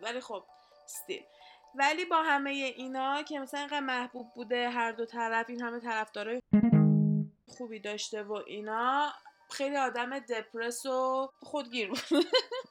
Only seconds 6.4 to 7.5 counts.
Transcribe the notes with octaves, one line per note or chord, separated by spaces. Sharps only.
G#3
A#3
D#3 G#3